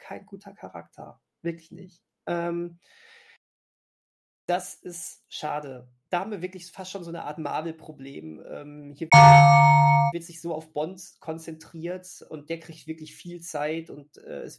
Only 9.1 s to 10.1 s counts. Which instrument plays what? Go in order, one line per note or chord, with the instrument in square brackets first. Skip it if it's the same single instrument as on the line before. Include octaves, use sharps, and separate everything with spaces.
[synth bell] D3 F5 A#5 C#7